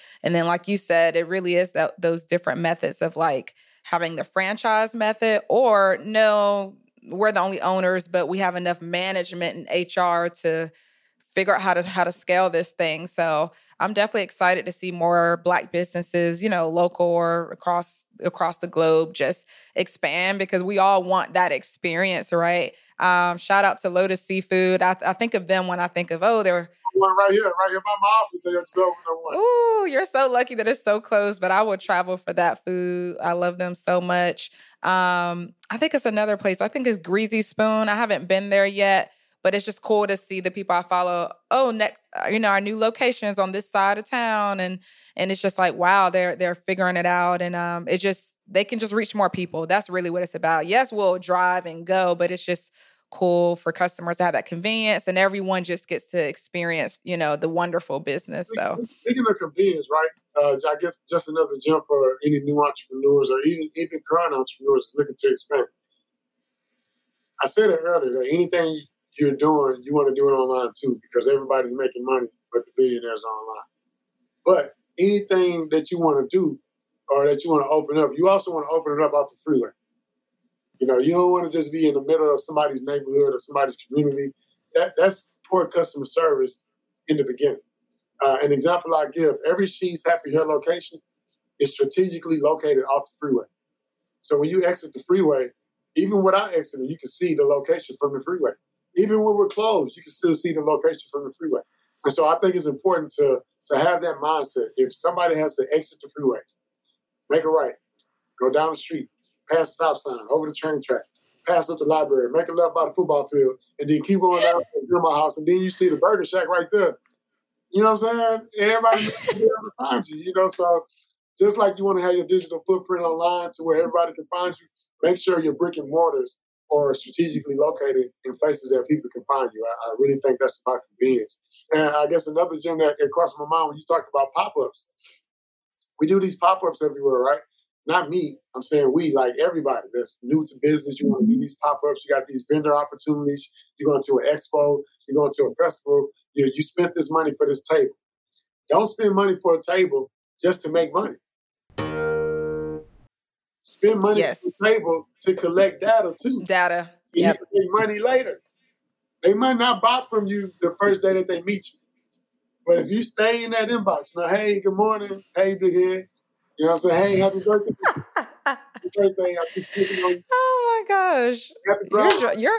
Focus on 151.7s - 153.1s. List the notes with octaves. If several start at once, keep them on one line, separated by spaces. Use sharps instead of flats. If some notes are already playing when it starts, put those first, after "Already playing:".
D#2 D#3